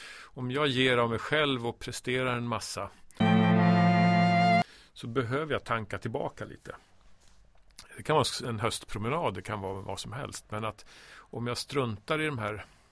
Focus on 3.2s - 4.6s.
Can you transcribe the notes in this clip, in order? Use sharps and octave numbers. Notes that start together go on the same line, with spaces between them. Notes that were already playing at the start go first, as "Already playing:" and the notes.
Already playing: A2 F3 A3 G5
F5